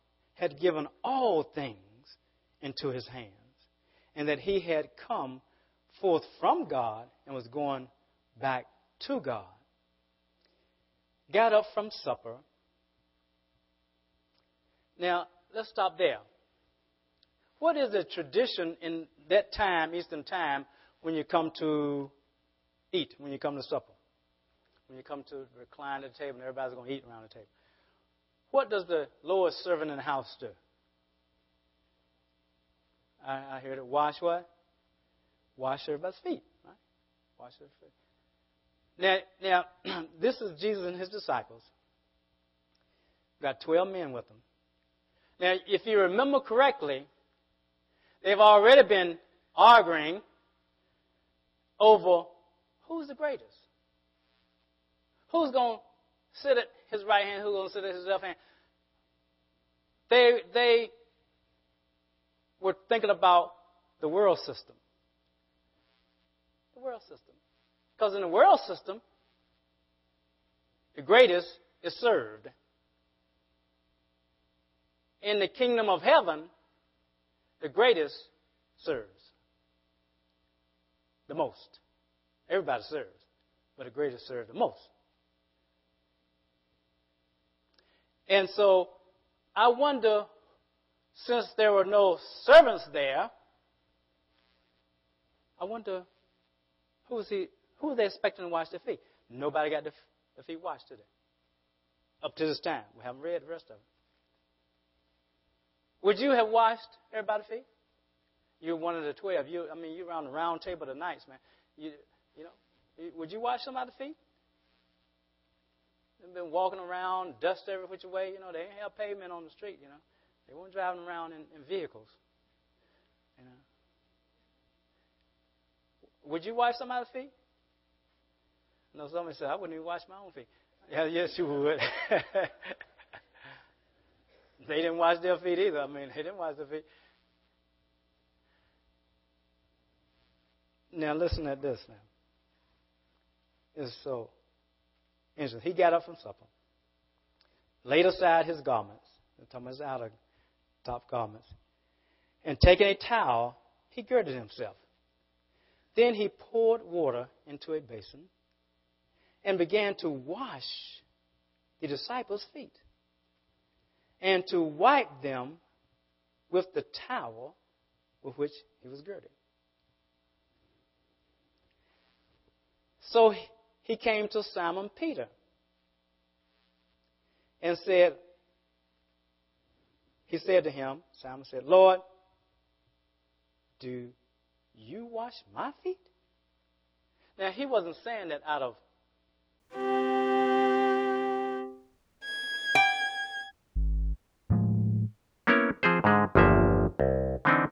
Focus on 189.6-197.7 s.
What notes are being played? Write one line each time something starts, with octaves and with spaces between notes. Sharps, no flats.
C4 G4
G#6
G5
G#1
A2 F3 G#3
A#3 B3 C#4 E4 A#4 C#5
F3 C4 G#4 C5
G#2 D3 G#3
G1 E2 F3 A#3 E5
C2
D3 E3 C4 D4 D#4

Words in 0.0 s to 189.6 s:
had given all things into his hands, and that he had come forth from God and was going back to God. Got up from supper. Now, let's stop there. What is the tradition in that time, Eastern time, when you come to eat, when you come to supper? When you come to recline at the table and everybody's going to eat around the table. What does the lowest servant in the house do? I, I heard it. Wash what? Wash everybody's feet. Right? Wash their feet. Now, now this is Jesus and his disciples. Got 12 men with them. Now, if you remember correctly, they've already been arguing over who's the greatest. Who's going to sit at his right hand, who's going to sit at his left hand. They, they we're thinking about the world system. The world system. Because in the world system, the greatest is served. In the kingdom of heaven, the greatest serves. The most. Everybody serves, but the greatest serves the most. And so, I wonder since there were no servants there, I wonder who he? Who were they expecting to wash their feet? Nobody got their feet washed today. Up to this time, we haven't read the rest of it. Would you have washed everybody's feet? You're one of the twelve. You, I mean, you're around the round table the man. You, you know, would you wash somebody's feet? They've been walking around, dust every which way. You know, they ain't have pavement on the street. You know, they weren't driving around in, in vehicles. You know, would you wash somebody's feet? No, somebody said I wouldn't even wash my own feet. Yeah, yes, you would. they didn't wash their feet either. I mean, they didn't wash their feet. Now listen at this now. It's so interesting. He got up from supper, laid aside his garments, I'm talking about his outer top garments, and taking a towel, he girded himself. Then he poured water into a basin and began to wash the disciples' feet and to wipe them with the towel with which he was girded. So he came to Simon Peter and said, he said to him, Simon said, Lord, do you wash my feet? Now he wasn't saying that out of